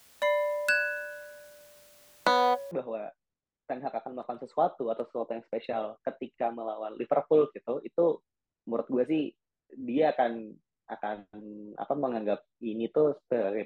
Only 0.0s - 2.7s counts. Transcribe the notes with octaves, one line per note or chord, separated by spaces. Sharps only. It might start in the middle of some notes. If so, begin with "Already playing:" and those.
D5 B5 C7
F#6 G#6 E7
B3 C#5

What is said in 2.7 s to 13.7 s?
bahwa Ten Hag akan melakukan sesuatu atau sesuatu yang spesial ketika melawan Liverpool gitu itu menurut gue sih dia akan akan apa menganggap ini tuh sebagai